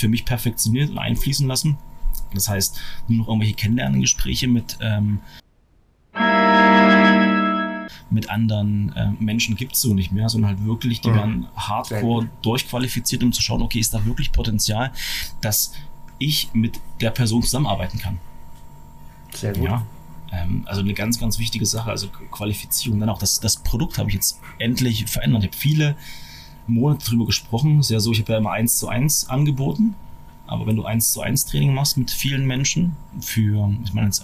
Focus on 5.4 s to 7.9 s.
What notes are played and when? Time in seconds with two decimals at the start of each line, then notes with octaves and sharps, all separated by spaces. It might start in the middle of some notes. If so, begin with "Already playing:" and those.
6.16 G3 A#3 D#4 E4 E6 G#6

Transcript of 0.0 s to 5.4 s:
für mich perfektioniert und einfließen lassen. Das heißt, nur noch irgendwelche Kennenlerngespräche mit, ähm,